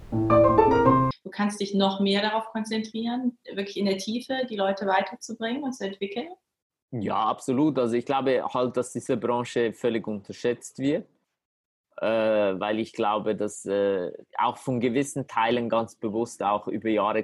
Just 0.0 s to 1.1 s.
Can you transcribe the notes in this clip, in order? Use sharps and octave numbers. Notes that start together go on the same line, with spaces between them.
A2
A2 D5 D6
C5 C6
A2
A4 A5
C4 A#4 A#5
C3 C5 C6